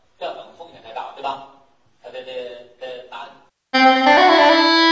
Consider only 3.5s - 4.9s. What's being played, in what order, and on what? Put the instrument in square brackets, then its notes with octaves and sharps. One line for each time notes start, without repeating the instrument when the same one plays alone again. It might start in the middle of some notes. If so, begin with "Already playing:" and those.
[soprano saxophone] C4
C4
C4
D4
F#4
E4
D4
E4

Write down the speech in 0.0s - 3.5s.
这样等风险太大，对吧？他得得得拿